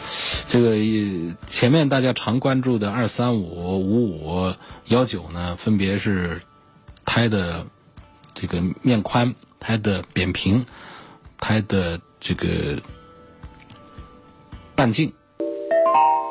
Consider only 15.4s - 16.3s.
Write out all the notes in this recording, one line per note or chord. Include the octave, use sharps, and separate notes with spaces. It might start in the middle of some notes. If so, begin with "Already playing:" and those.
Already playing: E4 G4 A#4 D5
E5
C6
G5 A#5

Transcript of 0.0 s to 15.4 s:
这个前面大家常关注的二三五五五幺九呢，分别是胎的这个面宽、胎的扁平、胎的这个半径。